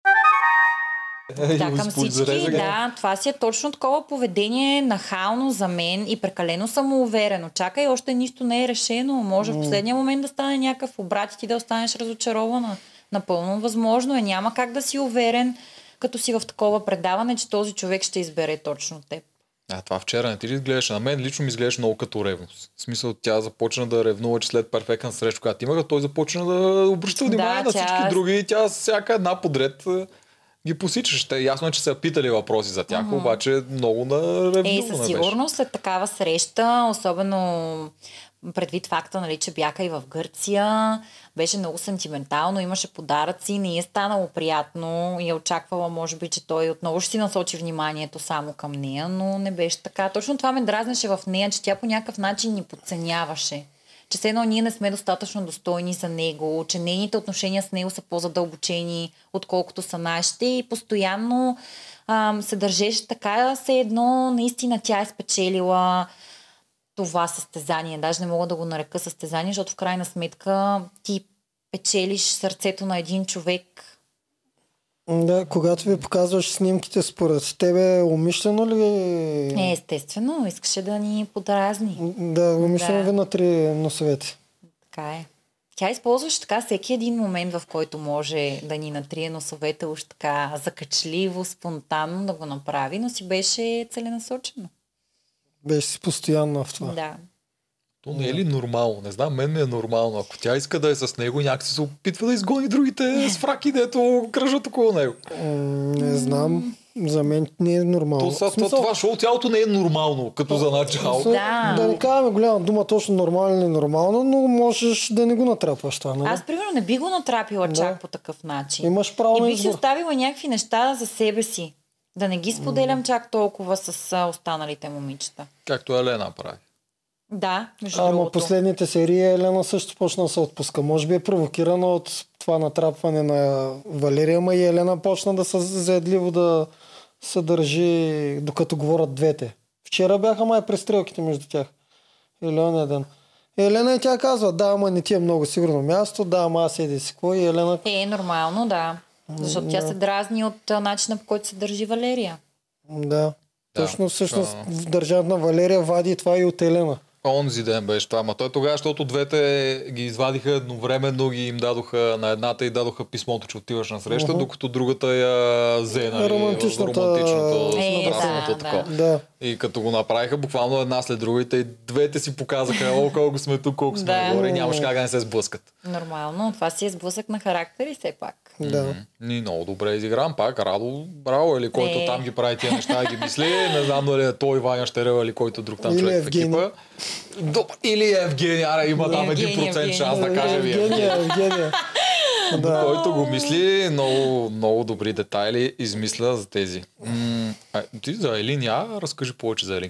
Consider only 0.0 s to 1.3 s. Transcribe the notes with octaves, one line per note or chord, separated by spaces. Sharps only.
G5
A5
D#6
C#6
A#5